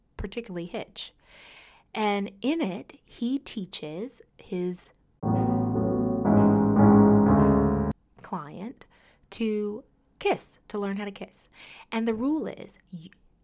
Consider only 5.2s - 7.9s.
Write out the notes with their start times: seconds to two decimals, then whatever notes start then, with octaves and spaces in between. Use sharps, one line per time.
5.23 A1 A2 F#3 B3
5.73 A1 A2 F#3 B3
6.25 A1 G#2 G#3 C#4 E4
6.76 A1 G#2 G#3 C#4 E4
7.26 D2 C#3 G#3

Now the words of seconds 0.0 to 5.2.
particularly Hitch. And in it, he teaches his